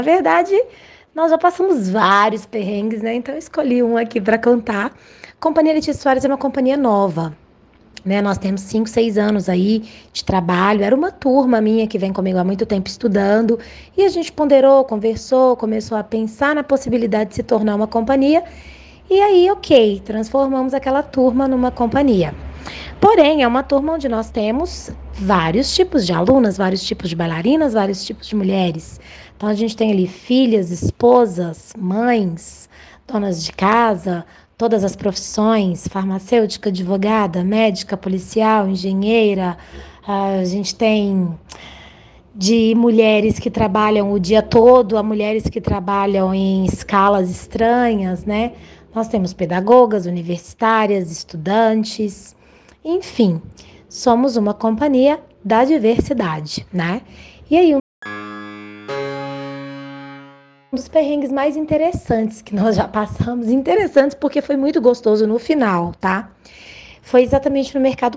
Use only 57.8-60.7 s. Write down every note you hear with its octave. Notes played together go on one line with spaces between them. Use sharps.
G#2 G#6
C#3 C#4 G#4